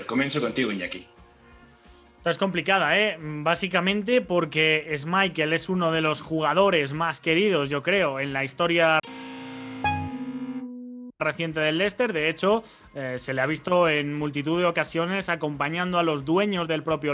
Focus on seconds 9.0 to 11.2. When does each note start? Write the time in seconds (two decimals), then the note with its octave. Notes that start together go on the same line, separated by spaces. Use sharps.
9.05 C4 A#4
9.84 F#2 D#3 G#5
10.11 B3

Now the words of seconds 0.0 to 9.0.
Comienzo contigo, Iñaki. Esta es complicada, ¿eh? Básicamente porque Schmeichel es uno de los jugadores más queridos, yo creo, en la historia